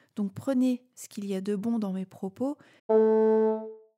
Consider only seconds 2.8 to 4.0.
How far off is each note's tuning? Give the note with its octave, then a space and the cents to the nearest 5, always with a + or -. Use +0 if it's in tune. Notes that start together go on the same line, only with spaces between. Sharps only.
A3 -5